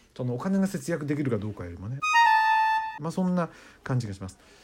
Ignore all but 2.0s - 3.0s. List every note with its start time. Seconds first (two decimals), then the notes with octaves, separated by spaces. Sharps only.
2.03 D#6
2.14 A#5
2.25 A5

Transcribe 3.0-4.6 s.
まあそんな感じがします。